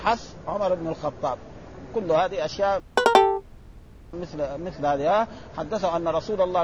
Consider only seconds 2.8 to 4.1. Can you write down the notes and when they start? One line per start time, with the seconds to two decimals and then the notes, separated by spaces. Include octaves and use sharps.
2.97 B4
3.06 A#4
3.15 G4 A4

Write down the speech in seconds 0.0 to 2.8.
حفص عمر بن الخطاب. كل هذه أشياء